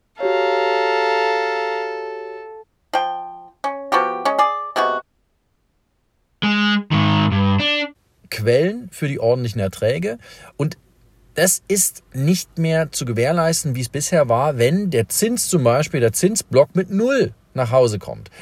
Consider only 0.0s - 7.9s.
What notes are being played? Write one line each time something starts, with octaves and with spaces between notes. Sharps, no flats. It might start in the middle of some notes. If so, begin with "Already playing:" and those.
F#4 G4 A4 C#5 F5 A#5
F3 G5
C#4
F3 B3 F#4 G4
G#3 C#4
G#4 D5
C3 G#3 B3 F#4
G#3
G#2 D#3
G2
D4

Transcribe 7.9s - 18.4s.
Quellen für die ordentlichen Erträge und das ist nicht mehr zu gewährleisten, wie es bisher war, wenn der Zins zum Beispiel, der Zinsblock mit Null nach Hause kommt.